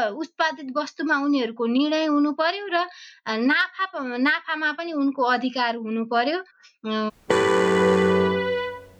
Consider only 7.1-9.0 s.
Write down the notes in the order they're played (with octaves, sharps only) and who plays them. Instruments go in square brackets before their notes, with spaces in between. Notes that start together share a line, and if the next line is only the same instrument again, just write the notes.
[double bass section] F#2 [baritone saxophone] A2 [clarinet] G4 [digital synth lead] B4